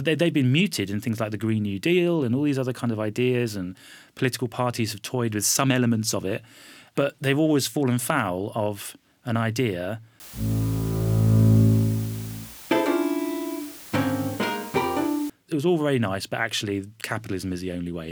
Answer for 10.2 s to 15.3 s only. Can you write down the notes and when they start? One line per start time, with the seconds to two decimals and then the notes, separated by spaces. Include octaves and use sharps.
10.35 A1 A2
12.71 E4 G#4 A4 C5 E5
12.86 C#4 D4 E4 F4
13.94 G#2 D3 D#3 A#3 C4 C#4
14.40 G#3 A#3 D#4 E4 A#4
14.74 F2 F3 G4 A#4 B5
14.96 D4 E4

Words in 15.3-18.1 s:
It was all very nice, but actually, capitalism is the only way.